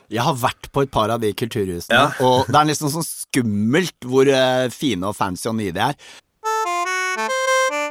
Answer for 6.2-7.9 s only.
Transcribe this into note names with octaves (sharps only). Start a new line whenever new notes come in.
A4
F4
F#4
A3
C5
C5
D4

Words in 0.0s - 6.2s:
Jeg har vært på et par av de kulturhusene, ja. og det er liksom sånn skummelt hvor uh, fine og fancy og nye de er.